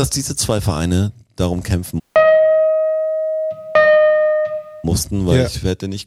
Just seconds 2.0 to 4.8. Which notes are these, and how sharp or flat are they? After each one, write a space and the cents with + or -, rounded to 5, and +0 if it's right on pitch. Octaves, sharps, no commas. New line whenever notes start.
D#5 +20
D#5 -25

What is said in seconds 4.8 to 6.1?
mussten, weil Ja. ich hätte nicht